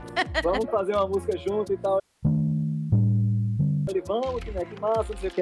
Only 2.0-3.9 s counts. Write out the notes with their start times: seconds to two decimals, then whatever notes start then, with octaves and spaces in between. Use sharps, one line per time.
2.25 D#3 A3 D4
2.92 A2 G3 D4
3.59 D3 G3 C4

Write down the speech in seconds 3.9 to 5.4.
Ele, vamos, que, né, que massa, não sei o que.